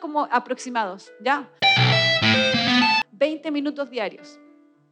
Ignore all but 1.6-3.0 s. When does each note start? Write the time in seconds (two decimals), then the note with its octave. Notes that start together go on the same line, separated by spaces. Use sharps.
1.64 G5
1.77 B1
1.92 E5
2.22 A2
2.34 C5
2.54 A#3
2.68 B3
2.82 A5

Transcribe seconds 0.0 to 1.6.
como aproximados, ¿ya?